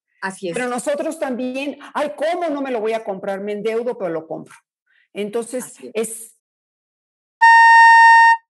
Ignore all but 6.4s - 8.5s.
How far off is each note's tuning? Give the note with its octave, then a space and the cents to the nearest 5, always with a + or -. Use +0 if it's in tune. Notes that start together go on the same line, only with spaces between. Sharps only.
A#5 -25